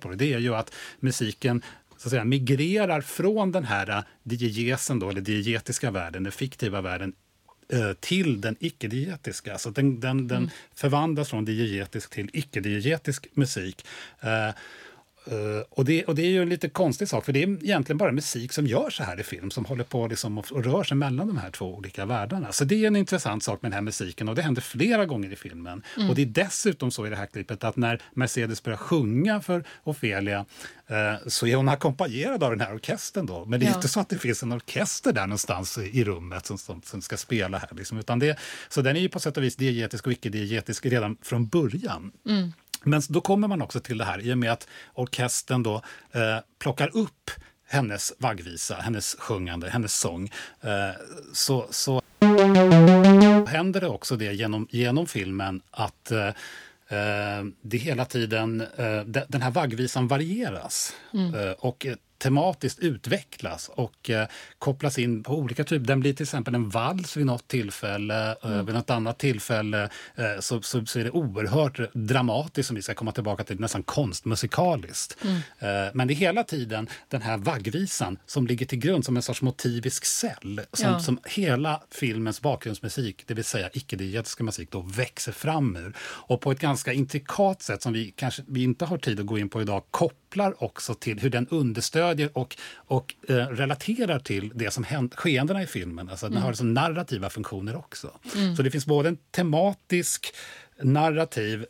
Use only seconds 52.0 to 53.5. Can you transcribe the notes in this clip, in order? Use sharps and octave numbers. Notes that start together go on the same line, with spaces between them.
G#3
G3
F#3
E3
F#3
G3
G#3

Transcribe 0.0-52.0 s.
på det, det är ju att musiken så att säga, migrerar från den här eh, diegesen då, eller diegetiska världen, den fiktiva världen, eh, till den icke-diegetiska. Så den, den, den mm. förvandlas från diegetisk till icke-diegetisk musik. Uh, och, det, och det är ju en lite konstig sak, för det är egentligen bara musik som gör så här i film, som håller på liksom och, och rör sig mellan de här två olika världarna. Så det är en intressant sak med den här musiken och det händer flera gånger i filmen. Mm. Och det är dessutom så i det här klippet att när Mercedes börjar sjunga för Ofelia uh, så är hon ackompanjerad av den här orkestern då. Men det är ja. inte så att det finns en orkester där någonstans i rummet som, som, som ska spela här. Liksom, utan det, så den är ju på sätt och vis diegetisk och icke-diegetisk redan från början. Mm. Men då kommer man också till det här i och med att orkestern då eh, plockar upp hennes vaggvisa, hennes sjungande, hennes sång. Eh, så, så